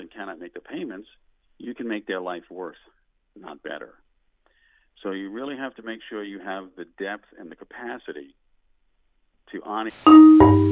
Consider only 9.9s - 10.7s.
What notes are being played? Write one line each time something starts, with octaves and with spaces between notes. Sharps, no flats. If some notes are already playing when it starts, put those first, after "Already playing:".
D#4
G2